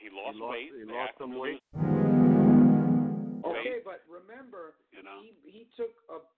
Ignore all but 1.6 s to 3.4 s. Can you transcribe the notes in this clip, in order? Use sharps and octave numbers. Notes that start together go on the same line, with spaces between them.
D3 D#3 F3 G3 G#3 B3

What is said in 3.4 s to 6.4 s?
lose Okay, but remember, You know. he he took a